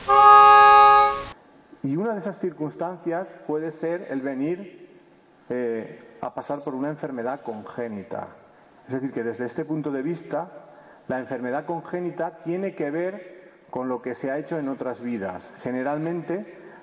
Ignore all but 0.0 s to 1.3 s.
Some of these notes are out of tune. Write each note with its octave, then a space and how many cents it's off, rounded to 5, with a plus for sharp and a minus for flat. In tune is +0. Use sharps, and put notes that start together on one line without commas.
G#4 -5 C#5 -5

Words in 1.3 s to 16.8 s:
Y una de esas circunstancias puede ser el venir eh, a pasar por una enfermedad congénita. Es decir, que desde este punto de vista, la enfermedad congénita tiene que ver con lo que se ha hecho en otras vidas. Generalmente,